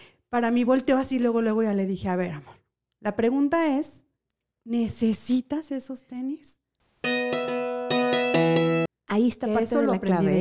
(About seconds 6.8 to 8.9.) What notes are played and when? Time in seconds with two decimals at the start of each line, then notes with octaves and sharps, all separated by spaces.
7.04 B3 D#5
7.33 E5
7.48 B3
7.90 B3 D#5
8.13 E5
8.34 E3 E5
8.56 E5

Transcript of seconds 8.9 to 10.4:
Ahí está Que parte eso de lo la clave.